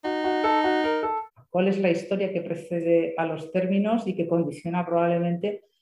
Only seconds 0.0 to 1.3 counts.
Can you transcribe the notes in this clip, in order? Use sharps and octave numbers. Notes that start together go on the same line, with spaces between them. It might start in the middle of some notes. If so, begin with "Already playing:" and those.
D#4 F#4
F#4
A4
F#4
A#4
A4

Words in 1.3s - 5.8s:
cuál es la historia que precede a los términos y que condiciona probablemente